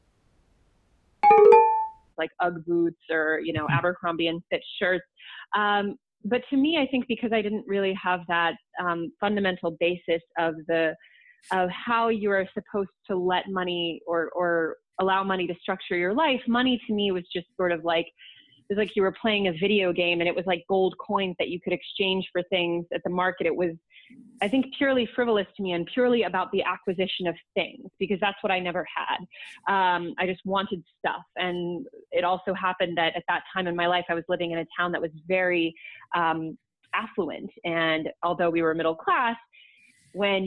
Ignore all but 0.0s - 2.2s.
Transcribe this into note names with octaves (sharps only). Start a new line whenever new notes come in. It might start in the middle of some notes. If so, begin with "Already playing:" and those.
G#5
A4
G#4
A#4
A5